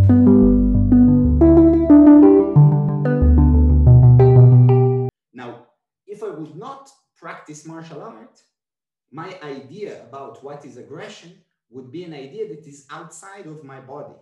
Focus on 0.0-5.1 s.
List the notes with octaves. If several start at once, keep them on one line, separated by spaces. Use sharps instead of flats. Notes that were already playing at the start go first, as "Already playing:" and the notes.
Already playing: G2
B3
G3
G1
G1
G2
B3
D3
D2
E4
E4
E4
D4
D4
G4
G3
D3
D3
D3
B3
D2
D3
D2
D2
B2
B2
G4
B2
B2
G4